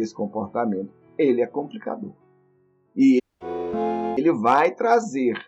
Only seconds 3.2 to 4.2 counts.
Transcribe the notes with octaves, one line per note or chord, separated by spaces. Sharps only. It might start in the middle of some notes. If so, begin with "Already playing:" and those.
F2 F#4 B4
A3 F4 G#5